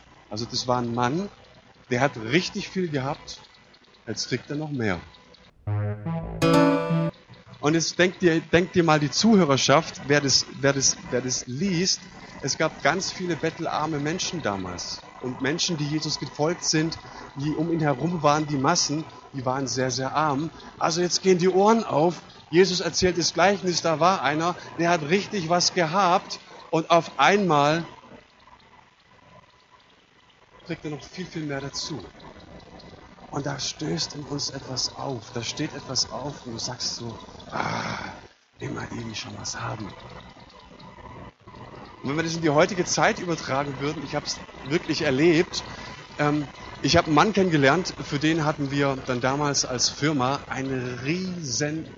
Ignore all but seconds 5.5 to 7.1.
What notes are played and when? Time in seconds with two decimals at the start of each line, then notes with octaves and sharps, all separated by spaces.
5.67 G#2
6.06 E3
6.23 A1
6.42 E3 C#4
6.54 D4
6.90 E3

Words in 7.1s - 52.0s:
Und jetzt denkt dir, denkt dir mal die Zuhörerschaft, wer das, wer, das, wer das liest. Es gab ganz viele bettelarme Menschen damals. Und Menschen, die Jesus gefolgt sind, die um ihn herum waren, die Massen, die waren sehr, sehr arm. Also jetzt gehen die Ohren auf. Jesus erzählt das Gleichnis, da war einer, der hat richtig was gehabt und auf einmal kriegt er noch viel, viel mehr dazu. Und da stößt in uns etwas auf, da steht etwas auf und du sagst so, ah, immer die, die schon was haben. Und wenn wir das in die heutige Zeit übertragen würden, ich habe es wirklich erlebt, ähm, ich habe einen Mann kennengelernt, für den hatten wir dann damals als Firma ein riesen